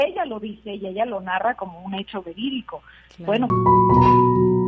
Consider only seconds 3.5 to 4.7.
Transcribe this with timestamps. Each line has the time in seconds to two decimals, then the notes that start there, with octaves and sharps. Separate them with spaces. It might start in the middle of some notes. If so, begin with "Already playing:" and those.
Already playing: A#2 F#3 C#6
3.66 F#3 B5
3.89 B2 B5
3.97 A#5
4.06 B5
4.12 F#3
4.36 F#3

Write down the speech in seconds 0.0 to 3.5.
ella lo dice y ella lo narra como un hecho verídico. Bueno,